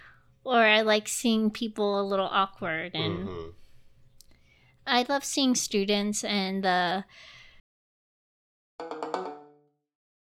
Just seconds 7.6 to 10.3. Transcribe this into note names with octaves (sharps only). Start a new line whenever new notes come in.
E3
D#3
D#3
F#3
D3